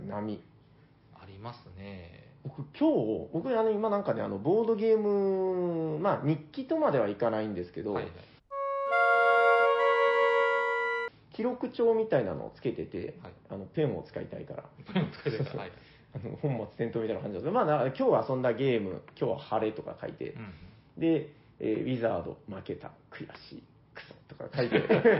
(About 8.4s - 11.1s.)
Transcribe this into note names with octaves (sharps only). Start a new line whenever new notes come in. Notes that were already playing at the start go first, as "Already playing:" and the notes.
C#5
A#4 F5
B5